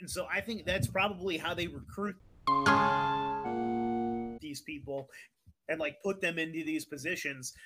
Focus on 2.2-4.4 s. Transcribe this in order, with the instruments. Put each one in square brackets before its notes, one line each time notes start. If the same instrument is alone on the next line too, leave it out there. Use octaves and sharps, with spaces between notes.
[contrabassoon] C#3 [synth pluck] C6
[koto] G#3 C#4 G#4 [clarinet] A5 [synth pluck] C6 F6
[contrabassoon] A#2 [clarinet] F#5